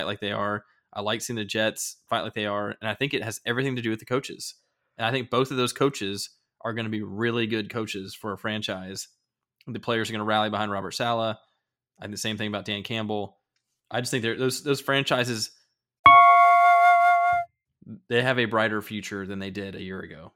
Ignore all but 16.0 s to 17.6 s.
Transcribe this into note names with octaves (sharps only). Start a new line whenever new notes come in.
F5 C#6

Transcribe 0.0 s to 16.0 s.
like they are. I like seeing the Jets fight like they are, and I think it has everything to do with the coaches. And I think both of those coaches are going to be really good coaches for a franchise. The players are going to rally behind Robert Saleh. And the same thing about Dan Campbell. I just think they're, those those franchises